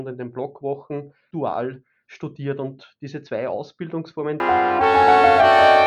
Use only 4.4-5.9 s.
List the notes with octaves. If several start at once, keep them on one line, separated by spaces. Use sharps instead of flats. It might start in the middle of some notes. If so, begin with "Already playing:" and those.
Already playing: G3 C4 F4 G#4 B5
F#5
C#4 F#4 A4 G5
G#5
F#5
F5
C#4 F#4 A4 D5 E5 G5
D#5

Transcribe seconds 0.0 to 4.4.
und in den Blockwochen dual studiert. Und diese zwei Ausbildungsformen,